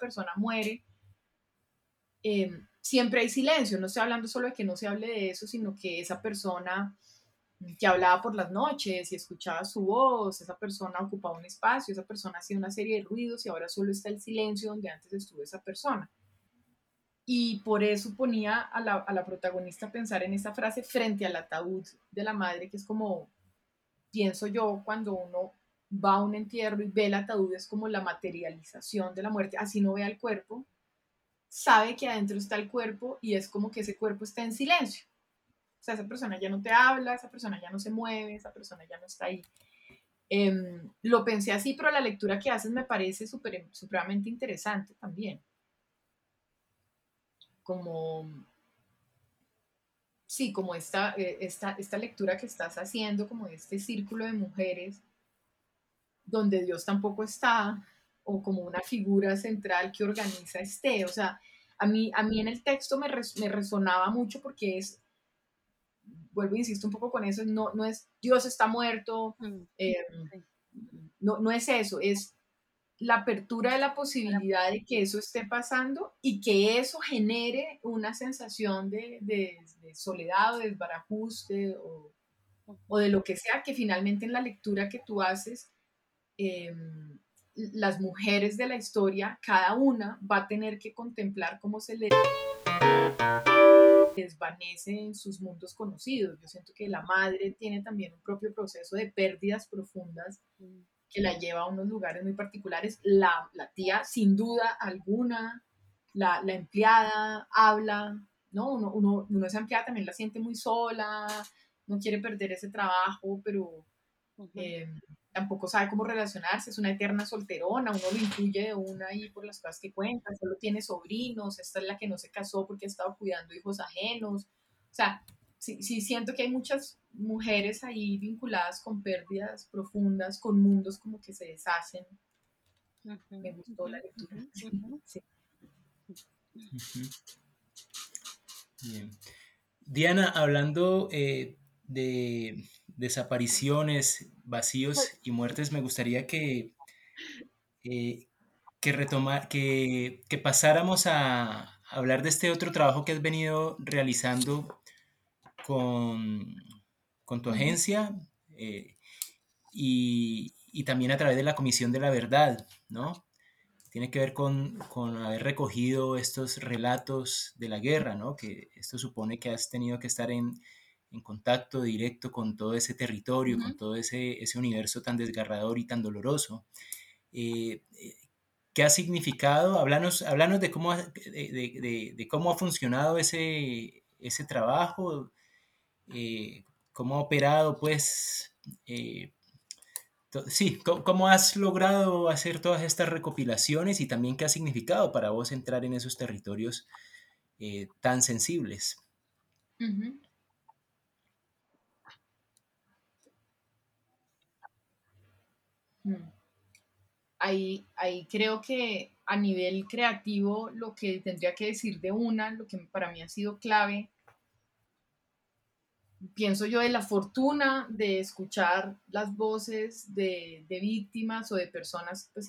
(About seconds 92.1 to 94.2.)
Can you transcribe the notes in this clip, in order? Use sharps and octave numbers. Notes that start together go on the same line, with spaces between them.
A4 C5
C#5
F3
C#3 E3 A#3 B3
A#2
D4 E4 G4 D5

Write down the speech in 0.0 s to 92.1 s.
persona muere, em, siempre hay silencio, no estoy hablando solo de que no se hable de eso, sino que esa persona que hablaba por las noches y escuchaba su voz, esa persona ocupaba un espacio, esa persona hacía una serie de ruidos y ahora solo está el silencio donde antes estuvo esa persona y por eso ponía a la, a la, protagonista a pensar en esa frase frente al ataúd de la madre, que es como, pienso yo, cuando uno va a un entierro y ve el ataúd, es como la materialización de la muerte, así no vea el cuerpo, sabe que adentro está el cuerpo y es como que ese cuerpo está en silencio. O sea, esa persona ya no te habla, esa persona ya no se mueve, esa persona ya no está ahí. Em, lo pensé así, pero la lectura que haces me parece super, supremamente interesante también como, sí, como esta, eh, esta, esta lectura que estás haciendo, como este círculo de mujeres, donde Dios tampoco está, o como una figura central que organiza este, o sea, a mí, a mí en el texto me, me resonaba mucho porque es, vuelvo e insisto un poco con eso, no, no es Dios está muerto, mm, eh, no, no es eso, es la apertura de la posibilidad de que eso esté pasando y que eso genere una sensación de, soledad o de desbarajuste o, de lo que sea, que finalmente en la lectura que tú haces, em, las mujeres de la historia, cada una va a tener que contemplar cómo se le